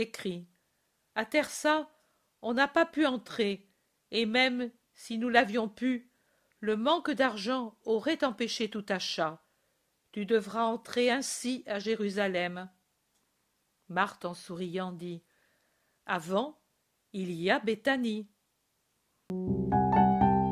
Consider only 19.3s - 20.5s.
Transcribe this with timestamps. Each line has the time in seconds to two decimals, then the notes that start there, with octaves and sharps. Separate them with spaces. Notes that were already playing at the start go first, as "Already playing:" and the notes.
Already playing: F#3
19.47 C2
19.72 C2 F#5 G#5
19.92 A5
19.96 G3 F#5 G#5
20.21 C2 G5 A5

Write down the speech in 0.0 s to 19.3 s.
écrit. À Tersa, on n'a pas pu entrer, et même si nous l'avions pu, le manque d'argent aurait empêché tout achat. Tu devras entrer ainsi à Jérusalem. Marthe, en souriant, dit Avant, il y a Béthanie.